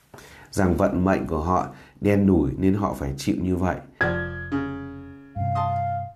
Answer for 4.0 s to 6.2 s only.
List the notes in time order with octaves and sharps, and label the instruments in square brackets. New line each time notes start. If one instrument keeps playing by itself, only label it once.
[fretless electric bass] F1 [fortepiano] F3 D5 [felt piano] G#6
[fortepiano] C#3
[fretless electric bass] G2 C3 [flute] F5
[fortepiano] A5 C6 D#6